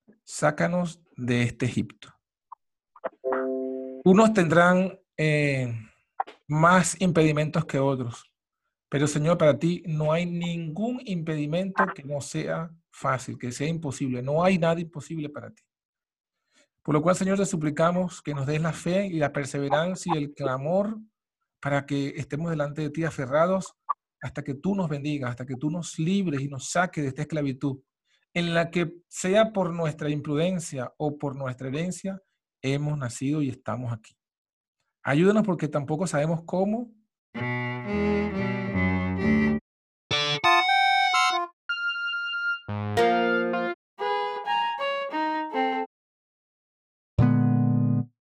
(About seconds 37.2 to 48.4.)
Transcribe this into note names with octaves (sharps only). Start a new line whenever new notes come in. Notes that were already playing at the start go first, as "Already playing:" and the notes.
B2
E2 G#3
B2 G3
F#2
D2 G4
A4 D5
F4 F#5 A5 D#6
G5
C6 E6 F6
F4
F6
G#2
F3 A#3 F5
F4
G#4 B4
G#5 A#5
C#5
D#4
C4 A4
A#2 D3 G#3 B3